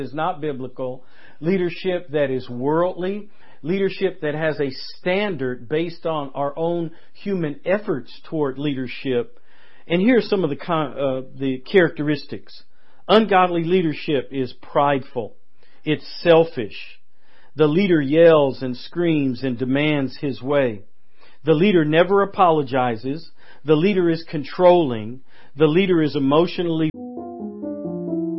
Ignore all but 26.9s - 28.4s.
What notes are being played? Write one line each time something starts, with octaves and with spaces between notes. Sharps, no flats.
B3
F4
G#3
D4
F3
E4